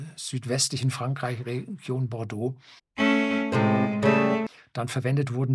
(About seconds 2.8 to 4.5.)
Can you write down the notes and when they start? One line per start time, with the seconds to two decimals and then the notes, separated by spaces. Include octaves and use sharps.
2.97 A3 C#4
3.52 A2 C3 G#3 C4
4.03 C#3 G3 A3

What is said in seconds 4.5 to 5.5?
dann verwendet wurden.